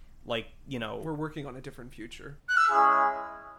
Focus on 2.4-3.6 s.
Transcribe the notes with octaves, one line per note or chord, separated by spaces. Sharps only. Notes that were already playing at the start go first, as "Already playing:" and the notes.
F#6
E6
G#3 C#4 E4 G#4